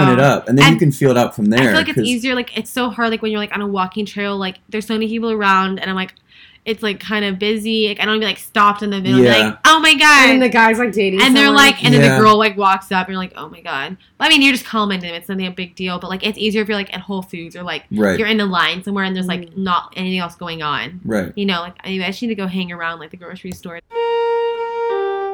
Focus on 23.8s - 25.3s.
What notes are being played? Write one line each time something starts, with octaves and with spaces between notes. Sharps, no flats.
A#4
A#4
G4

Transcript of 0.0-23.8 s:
open it up, and then you can feel it out from there. I feel like it's easier. Like it's so hard. Like when you're like on a walking trail, like there's so many people around, and I'm like, it's like kind of busy. Like I don't want be like stopped in the middle. Yeah. Like oh my god. And the guy's like dating. and they're like, and then Yeah. the girl like walks up, and you're like, oh my god. I mean, you're just complimenting them. It's nothing a big deal, but like it's easier if you're like at Whole Foods or like right, you're in a line somewhere and there's like Mm. not anything else going on. right. You know, like I, mean, I just need to go hang around like the grocery store.